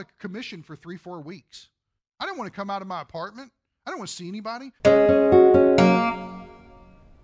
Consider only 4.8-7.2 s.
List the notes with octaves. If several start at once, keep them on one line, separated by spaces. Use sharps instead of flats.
G#3 C#4
C#4
F#4
C#4
F#3 A#3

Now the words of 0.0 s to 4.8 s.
of commission for three, four weeks. I didn't want to come out of my apartment. I didn't want to see anybody.